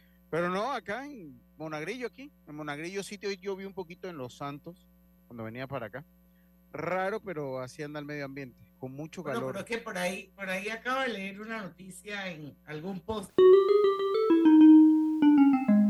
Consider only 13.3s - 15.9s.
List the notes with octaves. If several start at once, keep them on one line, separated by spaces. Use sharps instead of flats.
F#4
G4
G#4
G4
G4
A4
E4
D#4
D#4
D4
C#4
C4
G#3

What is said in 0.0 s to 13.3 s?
Pero no, acá en Monagrillo, aquí. En Monagrillo sitio yo vi un poquito en Los Santos, cuando venía para acá. Raro, pero así anda el medio ambiente, con mucho calor. pero es que por ahí, por ahí acabo de leer una noticia en algún post